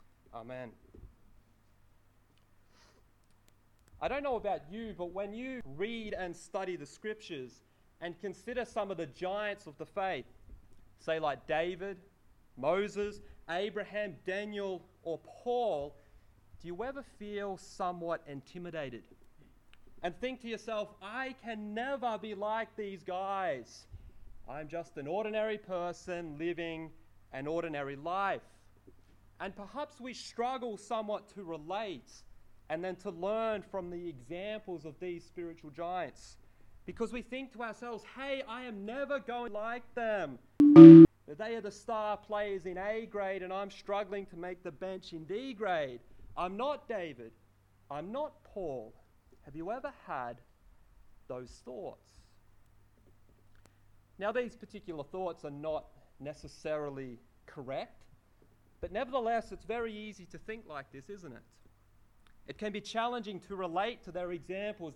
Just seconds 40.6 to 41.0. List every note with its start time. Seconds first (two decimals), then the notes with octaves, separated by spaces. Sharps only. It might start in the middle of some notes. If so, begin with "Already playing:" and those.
Already playing: D4
40.76 E3 E4